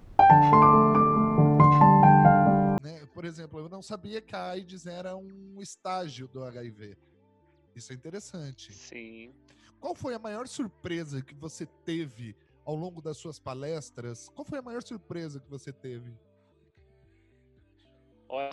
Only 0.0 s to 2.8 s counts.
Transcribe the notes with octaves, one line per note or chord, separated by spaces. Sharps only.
G5
D3 A5
A3 C6
D6
A3
A3 D6
A3
D3
D3 C6
G3 A5
D3 G5
D3 F5
G3